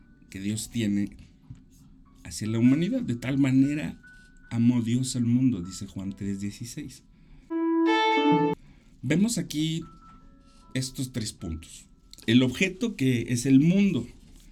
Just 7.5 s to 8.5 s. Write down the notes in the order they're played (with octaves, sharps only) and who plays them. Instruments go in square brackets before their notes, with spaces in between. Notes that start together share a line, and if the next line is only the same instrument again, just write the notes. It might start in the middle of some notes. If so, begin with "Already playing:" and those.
Already playing: [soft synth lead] E4
[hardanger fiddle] A4
[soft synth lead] D4
E3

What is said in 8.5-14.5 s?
Vemos aquí estos tres puntos el objeto que es el mundo,